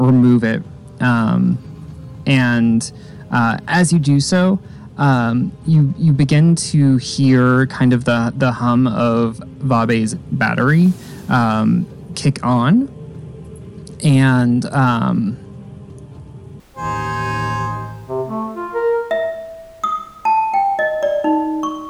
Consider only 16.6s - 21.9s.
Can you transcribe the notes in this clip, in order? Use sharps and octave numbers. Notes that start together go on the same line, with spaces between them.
A1 D#2 D#4 C5 G#5
C3
A3
F4
A#4
E5
D#6
A5
G5
D#5
D5
D#4
C#6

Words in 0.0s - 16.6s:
remove it. Um, and uh, as you do so, um, you you begin to hear kind of the the hum of Vabe's battery um, kick on, and um,